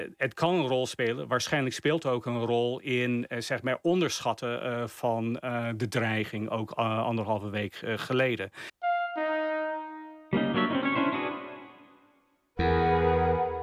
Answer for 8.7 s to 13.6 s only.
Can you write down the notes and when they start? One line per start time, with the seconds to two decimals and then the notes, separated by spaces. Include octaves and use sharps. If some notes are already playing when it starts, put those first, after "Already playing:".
8.83 F5
9.17 D#4
10.33 G3 A#3 C#4 D#4
10.54 F#3 A#3 D4 C#5 E5
10.71 C4 C#4 D#4
10.83 C#4 C#5
10.95 C#4 D4 E4 C5
11.13 D4 F#4 G#4 B4
12.59 E2 G#4 A#4 B4 F#5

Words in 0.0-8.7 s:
het kan een rol spelen. Waarschijnlijk speelt ook een rol in zeg maar onderschatten van de dreiging. Ook anderhalve week geleden.